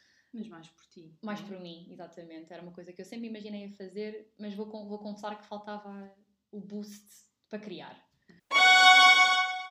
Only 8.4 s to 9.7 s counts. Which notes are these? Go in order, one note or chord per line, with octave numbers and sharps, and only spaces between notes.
F#5 C#6